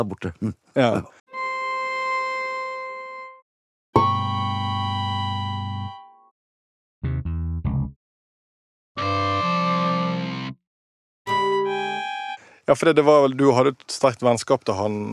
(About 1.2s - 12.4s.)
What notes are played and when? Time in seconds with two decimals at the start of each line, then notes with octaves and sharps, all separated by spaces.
1.32 C5 C6
3.96 G2 B2 A3 G5 B5 C#6
7.03 D#2 C3
7.25 E2
7.64 F1 C#2
8.98 C2 G2 C5 D5
9.42 F3
11.27 D3 G#3 G4 B5
11.66 G5 G#5